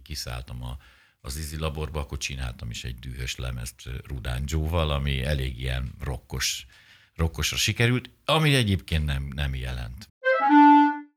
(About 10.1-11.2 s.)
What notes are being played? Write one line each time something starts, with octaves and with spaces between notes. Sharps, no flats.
C5
E5
C#4
D4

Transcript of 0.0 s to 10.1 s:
kiszálltam a, az Izi laborba, akkor csináltam is egy dühös lemezt Rudán Joe-val, ami elég ilyen rokkos rokkosra sikerült, ami egyébként nem, nem jelent